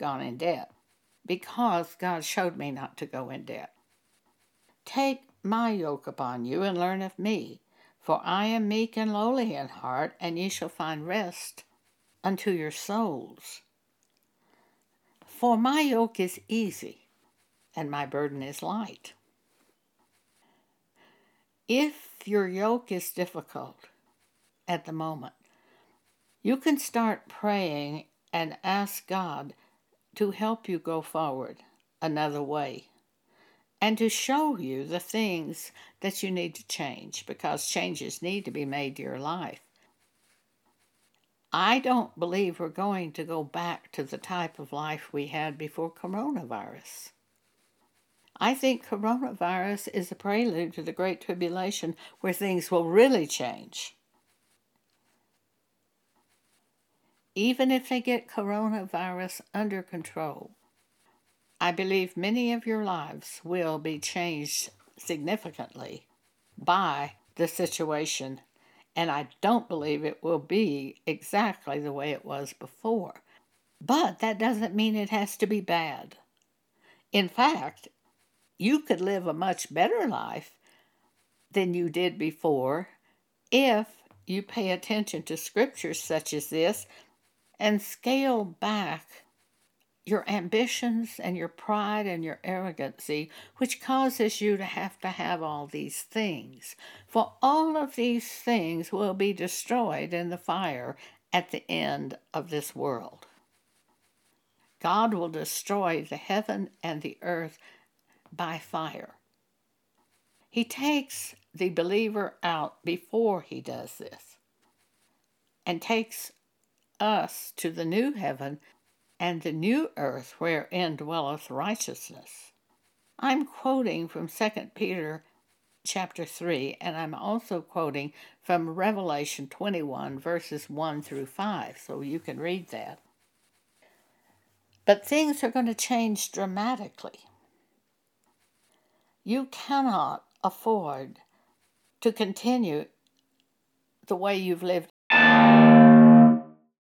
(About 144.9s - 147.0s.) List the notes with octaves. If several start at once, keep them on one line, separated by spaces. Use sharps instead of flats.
D#2 A5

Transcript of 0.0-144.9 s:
gone in debt because God showed me not to go in debt. Take my yoke upon you and learn of me, for I am meek and lowly in heart, and ye shall find rest unto your souls. For my yoke is easy, and my burden is light. If your yoke is difficult at the moment, you can start praying and ask God to help you go forward another way and to show you the things that you need to change because changes need to be made to your life. I don't believe we're going to go back to the type of life we had before coronavirus. I think coronavirus is a prelude to the Great Tribulation where things will really change. Even if they get coronavirus under control, I believe many of your lives will be changed significantly by the situation, and I don't believe it will be exactly the way it was before. But that doesn't mean it has to be bad. In fact, you could live a much better life than you did before if you pay attention to scriptures such as this and scale back your ambitions and your pride and your arrogancy, which causes you to have to have all these things. For all of these things will be destroyed in the fire at the end of this world. God will destroy the heaven and the earth by fire. He takes the believer out before he does this and takes us to the new heaven and the new earth wherein dwelleth righteousness. I'm quoting from 2 Peter chapter 3, and I'm also quoting from Revelation 21, verses 1 through 5, so you can read that. But things are going to change dramatically. You cannot afford to continue the way you've lived